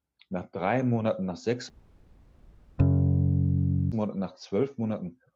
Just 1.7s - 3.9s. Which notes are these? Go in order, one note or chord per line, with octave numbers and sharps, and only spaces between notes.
F#2 C#3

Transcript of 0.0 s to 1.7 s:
nach drei Monaten, nach sechs